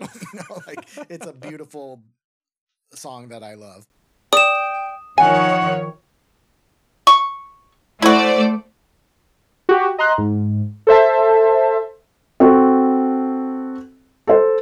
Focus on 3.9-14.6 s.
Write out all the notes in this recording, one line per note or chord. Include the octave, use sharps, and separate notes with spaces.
D5 G5 D#6 E7
D#3 F3 C#5 F#5 G#5
C#6
A3 E4 F#4 C5 D5
F#4 G4
D#5 A#5 C6 F#6
G#2
A4 C5 E5 A5
C4 F#4 A4
A4 C5